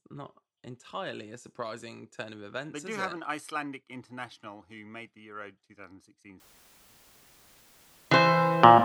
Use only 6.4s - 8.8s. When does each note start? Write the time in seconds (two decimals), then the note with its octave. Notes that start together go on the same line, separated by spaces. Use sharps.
8.11 E3 C5
8.63 A#2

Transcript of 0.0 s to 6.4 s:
not entirely a surprising turn of events. They do have it? an Icelandic international who made the Euro 2016